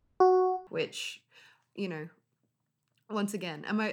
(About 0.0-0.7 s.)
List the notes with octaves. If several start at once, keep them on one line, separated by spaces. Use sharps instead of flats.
F#4